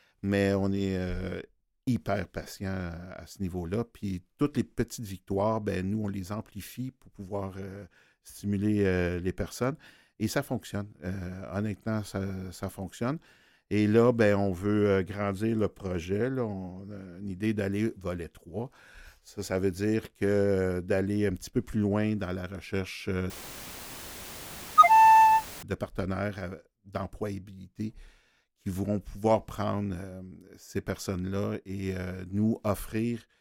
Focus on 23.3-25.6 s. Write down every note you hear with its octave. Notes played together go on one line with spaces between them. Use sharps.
D#6
F5
A5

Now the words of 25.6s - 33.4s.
de partenaires d'employabilité qui vont pouvoir prendre ces personnes-là et nous offrir